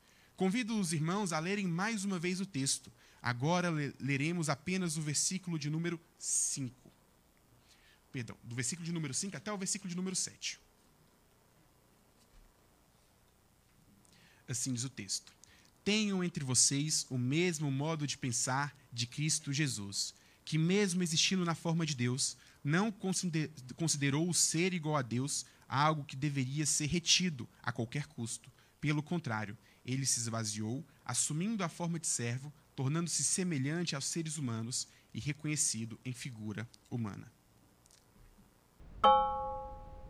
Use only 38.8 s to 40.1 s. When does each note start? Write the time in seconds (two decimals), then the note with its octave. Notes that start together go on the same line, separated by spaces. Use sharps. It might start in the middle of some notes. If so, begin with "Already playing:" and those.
39.04 C5 G#5 C#6 E6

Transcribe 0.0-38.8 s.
Convido os irmãos a lerem mais uma vez o texto. Agora leremos apenas o versículo de número 5. Perdão, do versículo de número 5 até o versículo de número 7. Assim diz o texto: Tenham entre vocês o mesmo modo de pensar de Cristo Jesus, que, mesmo existindo na forma de Deus, não considerou o ser igual a Deus algo que deveria ser retido a qualquer custo. Pelo contrário, ele se esvaziou, assumindo a forma de servo, tornando-se semelhante aos seres humanos e reconhecido em figura humana.